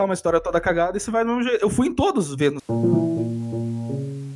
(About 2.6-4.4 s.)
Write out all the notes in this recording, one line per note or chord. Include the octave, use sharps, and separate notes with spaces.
A#2
F3
E3
A#2
A#2
C#3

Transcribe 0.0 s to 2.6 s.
uma história toda cagada e você vai do mesmo jeito. Eu fui em todos ver no